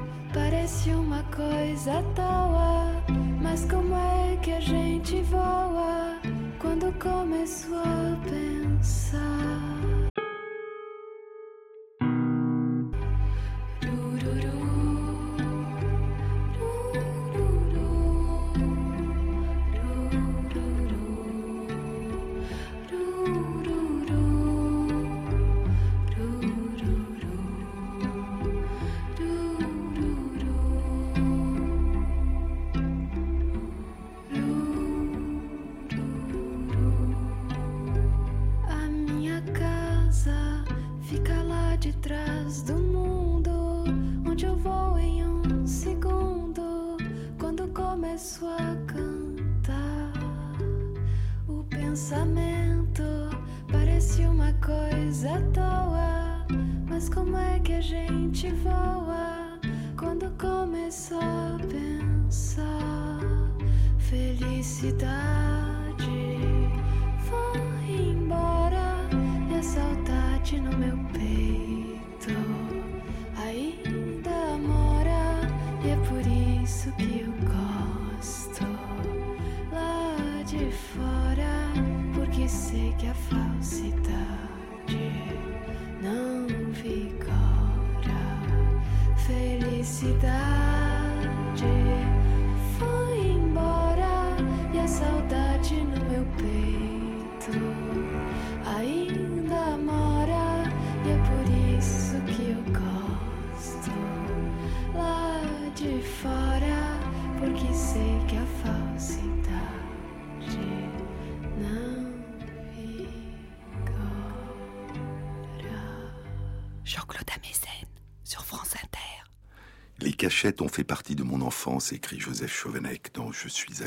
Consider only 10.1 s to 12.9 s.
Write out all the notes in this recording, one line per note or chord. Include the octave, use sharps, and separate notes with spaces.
G#4 A4
B2 D#3